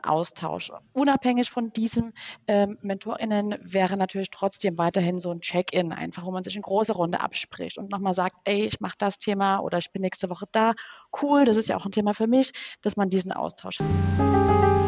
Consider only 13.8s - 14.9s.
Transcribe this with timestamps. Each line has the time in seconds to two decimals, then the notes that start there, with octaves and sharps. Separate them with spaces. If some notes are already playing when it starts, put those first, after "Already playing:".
Already playing: D#3 G#3 C#4 G4
13.90 F#2
14.19 C#4 G#4
14.33 G4
14.48 F#2 G#4
14.62 G4